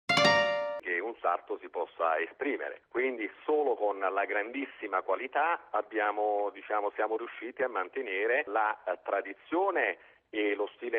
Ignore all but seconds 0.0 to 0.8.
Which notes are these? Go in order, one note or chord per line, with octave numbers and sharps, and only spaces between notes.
F5
D5
A#5